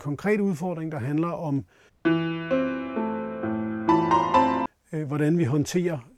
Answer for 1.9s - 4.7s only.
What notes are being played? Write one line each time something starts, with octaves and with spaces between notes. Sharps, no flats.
E3
C4
A3
A2
E3 A5 B5
A#5 C6
C4 A5 B5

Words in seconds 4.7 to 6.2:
øh, hvordan vi håndterer